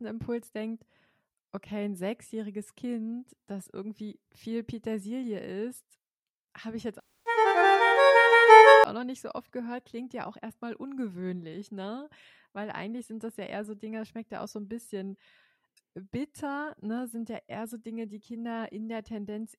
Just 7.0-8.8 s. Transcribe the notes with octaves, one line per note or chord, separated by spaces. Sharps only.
A#4
A4
G4
F4
G4
A#4
C#5
A#4
A#4
A4
C#5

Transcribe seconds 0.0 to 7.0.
Impuls denkt, okay, ein sechsjähriges Kind, das irgendwie viel Petersilie isst, habe ich jetzt